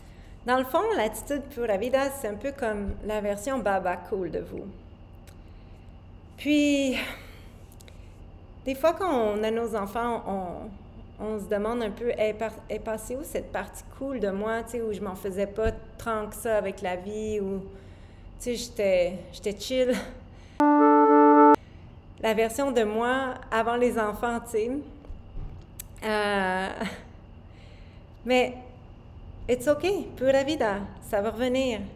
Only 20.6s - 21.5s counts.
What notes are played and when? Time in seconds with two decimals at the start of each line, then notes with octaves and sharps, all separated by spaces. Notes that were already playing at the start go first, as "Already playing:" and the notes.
Already playing: D4
20.80 A4
21.08 D4
21.36 A4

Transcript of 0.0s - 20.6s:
Dans le fond, l'attitude pura vida, c'est un peu comme la version baba cool de vous. Puis, des fois, quand on a nos enfants, on, se demande un peu, est, passée où cette partie cool de moi, tu où je m'en faisais pas tant que ça avec la vie, où, tu sais, j'étais chill.